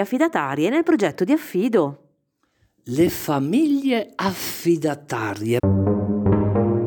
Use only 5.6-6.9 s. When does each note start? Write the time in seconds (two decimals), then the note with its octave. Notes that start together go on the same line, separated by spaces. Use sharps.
5.63 G2
5.87 G#2
6.26 G2
6.32 G#2
6.55 A#2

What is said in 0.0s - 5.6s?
affidatarie nel progetto di affido. Le famiglie affidatarie,